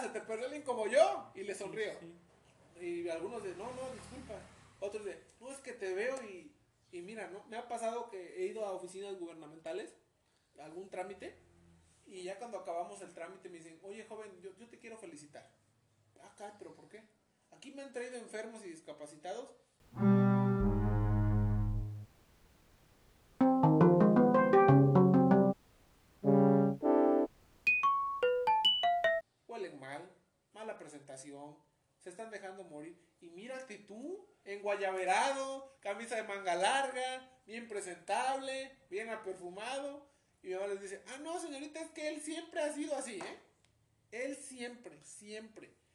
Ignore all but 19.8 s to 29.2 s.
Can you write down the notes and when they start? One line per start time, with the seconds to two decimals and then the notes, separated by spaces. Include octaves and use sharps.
19.95 B2 G3
20.60 D#1 G#2
23.41 C4
23.63 D#3
23.81 F3
24.01 G#3
24.16 B3
24.34 C5
24.53 G4
24.68 C#3
24.95 F#3
25.14 C4
25.31 G3
26.24 C#3 G3
26.83 C4 D4 E4 G4 A4
27.67 D#7
27.83 C#6
28.23 B4
28.47 A5
28.65 F#7
28.83 F5
29.04 E5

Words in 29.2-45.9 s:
huelen mal, mala presentación, se están dejando morir. Y mírate tú, en guayaberado, camisa de manga larga, bien presentable, bien aperfumado. Y mi mamá les dice, ah, no, señorita, es que él siempre ha sido así, ¿eh? Él siempre, siempre.